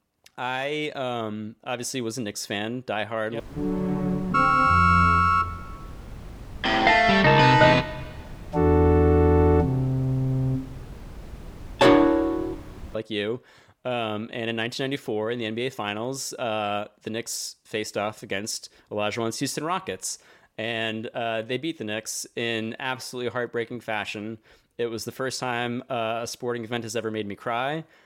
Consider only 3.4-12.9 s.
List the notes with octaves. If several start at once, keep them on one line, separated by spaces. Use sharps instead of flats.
D3 F#3
C4 C#6 E6 F6
F2
A2 C3
A3 F5 A5 A#6
G3
C#2 D#4 A#4 D#5 A5
C3 B4
E2 C3 D#5 F#6
E2 D4 F#4 A4
C3
D4 E4 F#4 A#4 C#5 A5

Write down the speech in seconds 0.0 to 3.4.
I um, obviously was a Knicks fan, diehard Yep.